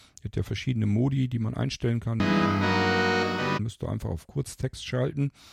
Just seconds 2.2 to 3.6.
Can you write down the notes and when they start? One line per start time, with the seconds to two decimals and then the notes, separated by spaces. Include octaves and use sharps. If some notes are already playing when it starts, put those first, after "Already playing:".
Already playing: G2 E3 G#3 B3 D#4
2.61 F#3 A#3 D#4 F#4
3.38 D3 G3 B3 D#4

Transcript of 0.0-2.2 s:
hat ja verschiedene Modi, die man einstellen kann.